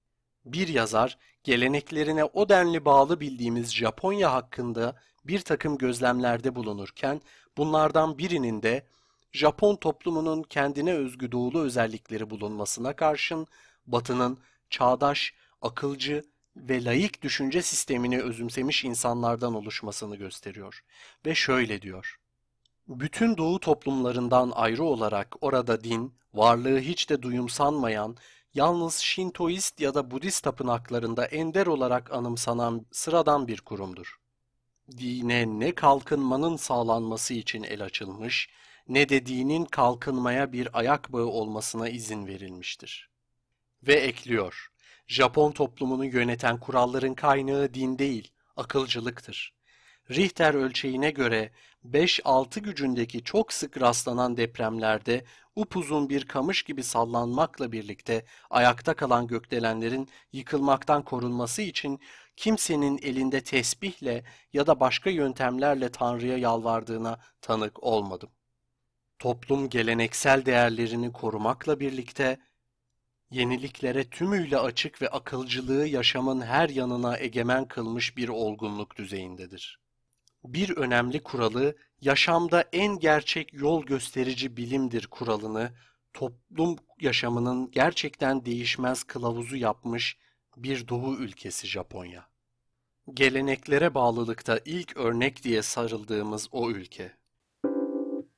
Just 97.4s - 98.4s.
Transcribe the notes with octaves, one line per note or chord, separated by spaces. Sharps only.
C#4 D4 E4 G4 B4 C5